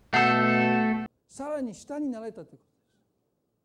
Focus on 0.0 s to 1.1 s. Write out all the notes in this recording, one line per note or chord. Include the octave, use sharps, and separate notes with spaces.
B2 A3 A4 F#5 E6 G6 C7